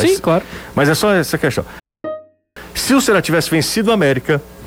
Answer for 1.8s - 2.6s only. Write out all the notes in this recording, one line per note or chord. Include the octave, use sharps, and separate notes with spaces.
D#5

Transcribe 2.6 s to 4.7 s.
Se o Ceará tivesse vencido o América,